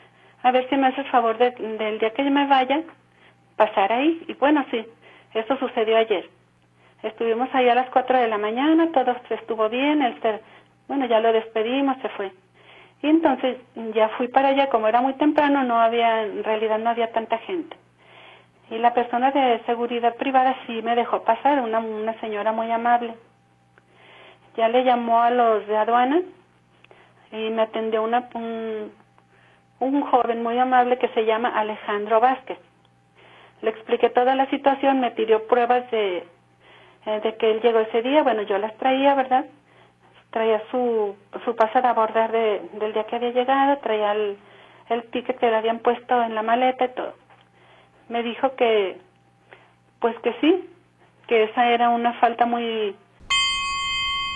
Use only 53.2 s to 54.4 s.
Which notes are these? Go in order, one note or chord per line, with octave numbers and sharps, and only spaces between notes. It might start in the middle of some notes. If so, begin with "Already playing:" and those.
C#6 C7 G7